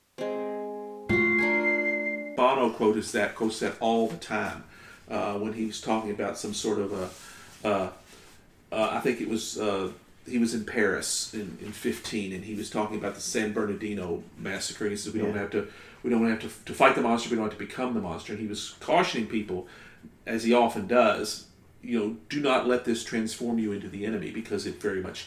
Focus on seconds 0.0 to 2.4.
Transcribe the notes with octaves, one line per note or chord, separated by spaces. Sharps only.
G#3 C4
A3 F4 F#4 C7
D4 A#4 G#5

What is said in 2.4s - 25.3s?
Bono quote is that quotes that all the time uh, when he's talking about some sort of a. Uh, uh, I think it was uh, he was in Paris in, in fifteen, and he was talking about the San Bernardino massacre. He said we don't have to we don't have to to fight the monster. We don't have to become the monster. And he was cautioning people, as he often does. You know, do not let this transform you into the enemy because it very much